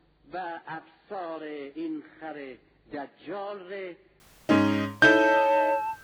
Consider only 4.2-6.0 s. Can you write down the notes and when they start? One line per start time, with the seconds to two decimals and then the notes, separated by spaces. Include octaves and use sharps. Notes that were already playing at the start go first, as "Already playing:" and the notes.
4.49 G#2 C#4 D#4
5.02 D#4 E4 A4 C#5 A5 G6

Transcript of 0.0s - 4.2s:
و افسار این خر دجال